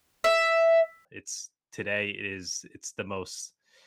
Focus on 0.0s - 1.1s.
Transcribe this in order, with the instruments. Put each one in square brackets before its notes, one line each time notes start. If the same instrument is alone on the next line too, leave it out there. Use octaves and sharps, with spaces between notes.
[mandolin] E5